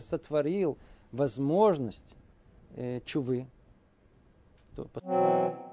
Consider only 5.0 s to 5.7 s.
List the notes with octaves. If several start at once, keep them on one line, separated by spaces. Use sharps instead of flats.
B2 E3 F#3 C4